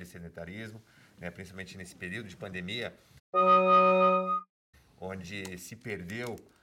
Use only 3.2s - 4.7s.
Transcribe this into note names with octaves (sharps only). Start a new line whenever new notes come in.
F#3 D#6